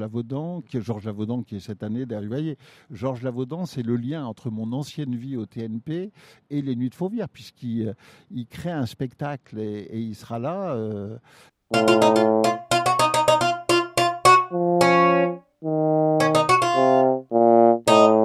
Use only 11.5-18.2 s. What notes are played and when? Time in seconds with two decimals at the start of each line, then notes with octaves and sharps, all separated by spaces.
11.73 A2 F4
11.88 F4
12.02 D#4
12.16 F4
12.44 F4
12.71 F4
12.86 F#4
12.99 D#4
13.14 D#4
13.28 D#4
13.41 F4
13.69 F4
13.98 F4
14.25 F#4
14.53 F3
14.81 C#4
15.65 D#3
16.20 C#4
16.35 D#4
16.49 F#4
16.62 F4
16.76 C3
17.32 A#2
17.88 A2 D#4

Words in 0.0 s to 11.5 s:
Lavaudan, qui est Georges Lavaudan qui est cette année derrière. Vous voyez, Georges Lavaudan, c'est le lien entre mon ancienne vie au TNP et les Nuits de Fourvière, puisqu'il il crée un spectacle et, il sera là